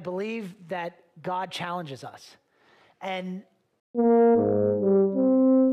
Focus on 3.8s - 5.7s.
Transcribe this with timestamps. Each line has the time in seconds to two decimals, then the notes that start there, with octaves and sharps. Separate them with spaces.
3.96 A#3
4.37 G#2
4.81 G3
5.15 C4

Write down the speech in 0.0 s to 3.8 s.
believe that God challenges us. And,